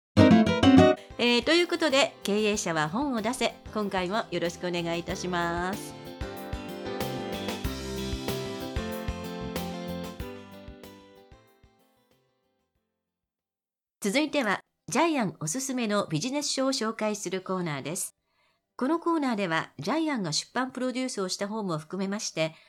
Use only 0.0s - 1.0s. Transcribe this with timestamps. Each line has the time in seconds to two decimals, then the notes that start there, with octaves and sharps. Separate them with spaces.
0.17 C4 D4 D#4 G#4 A#4
0.31 A3 E4 F4
0.46 A#4 B4
0.63 C4 C#4 F#4
0.77 D4 F#4 D#5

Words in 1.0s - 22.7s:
えー、ということで経営者は本を出せ今回もよろしくお願いいたします。続いてはジャイアンおすすめのビジネス書を紹介するコーナーです。このコーナーでは、ジャイアンが出版プロデュースをした本も含めまして、